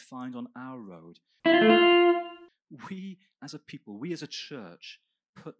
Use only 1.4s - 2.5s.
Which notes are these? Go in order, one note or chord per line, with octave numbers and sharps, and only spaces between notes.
E4
F4
A3
F4